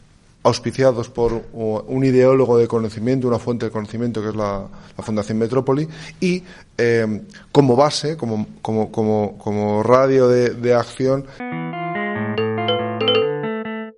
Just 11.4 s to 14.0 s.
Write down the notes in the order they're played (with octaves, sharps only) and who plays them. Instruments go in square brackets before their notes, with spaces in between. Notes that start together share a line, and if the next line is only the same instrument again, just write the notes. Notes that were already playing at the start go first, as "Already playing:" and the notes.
Already playing: [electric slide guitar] B3
E3
F4
G#3
A2
[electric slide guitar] A2 [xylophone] A4
[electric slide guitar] F4
[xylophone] B4
[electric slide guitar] A2
[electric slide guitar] C4 [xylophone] A4
[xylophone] B4
A4
[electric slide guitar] D3
A3
A3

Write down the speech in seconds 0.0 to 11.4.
auspiciados por un ideólogo de conocimiento, una fuente de conocimiento que es la, Fundación Metrópoli, y eh, como base, como, como, como, como radio de, acción,